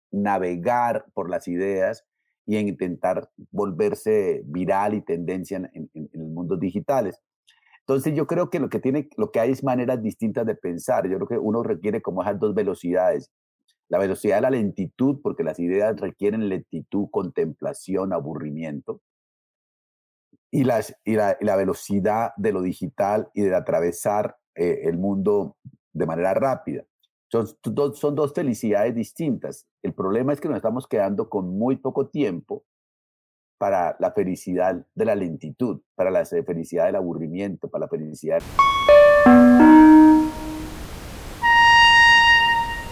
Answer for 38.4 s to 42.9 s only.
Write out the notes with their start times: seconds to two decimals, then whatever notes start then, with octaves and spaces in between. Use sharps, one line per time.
38.59 C#6
38.89 D5
39.26 B3
39.60 D#4
41.44 A#5